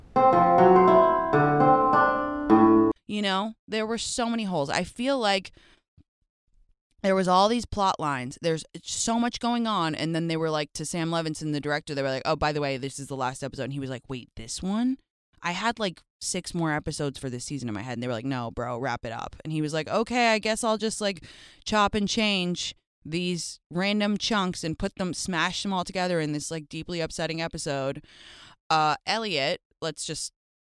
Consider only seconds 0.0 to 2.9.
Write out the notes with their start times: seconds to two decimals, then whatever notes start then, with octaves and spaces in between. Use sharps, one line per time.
0.16 C4
0.33 F3
0.58 F#3
0.76 C5
0.88 E4
1.33 D3
1.60 C4
1.93 D4
2.50 A2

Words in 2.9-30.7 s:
You know, there were so many holes. I feel like there was all these plot lines. There's so much going on, and then they were like to Sam Levinson, the director. They were like, "Oh, by the way, this is the last episode." And he was like, "Wait, this one?" I had like six more episodes for this season in my head, and they were like, "No, bro, wrap it up." And he was like, "Okay, I guess I'll just like chop and change these random chunks and put them, smash them all together in this like deeply upsetting episode." Uh, Elliot, let's just